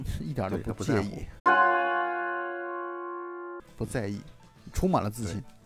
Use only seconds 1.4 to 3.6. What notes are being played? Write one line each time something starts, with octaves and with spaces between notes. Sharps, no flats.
F4 C#5 F#5 G#5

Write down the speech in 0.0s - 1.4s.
一点都不介意、